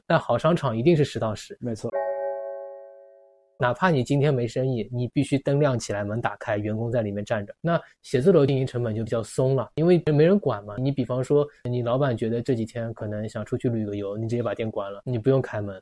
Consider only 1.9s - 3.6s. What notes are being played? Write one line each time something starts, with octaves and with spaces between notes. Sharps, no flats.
G4 C#5 E5 G#5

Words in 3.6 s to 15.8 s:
哪怕你今天没生意，你必须灯亮起来，门打开，员工在里面站着。那写字楼经营成本就比较松了，因为没人管嘛。你比方说，你老板觉得这几天可能想出去旅个游，你直接把店关了，你不用开门。